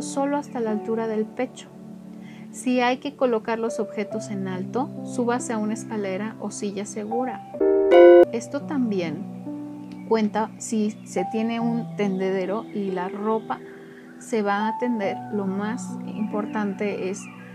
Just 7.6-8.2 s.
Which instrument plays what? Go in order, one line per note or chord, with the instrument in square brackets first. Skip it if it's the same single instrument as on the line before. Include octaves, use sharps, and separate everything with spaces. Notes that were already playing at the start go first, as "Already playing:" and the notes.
Already playing: [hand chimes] D#4 G4 A#4 D#5
F4 C5 F5